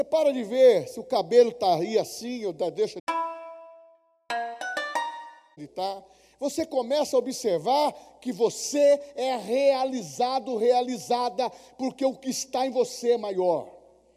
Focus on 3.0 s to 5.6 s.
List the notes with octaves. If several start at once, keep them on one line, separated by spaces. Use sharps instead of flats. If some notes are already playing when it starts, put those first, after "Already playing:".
E4
A#3
F#5
D5
A#5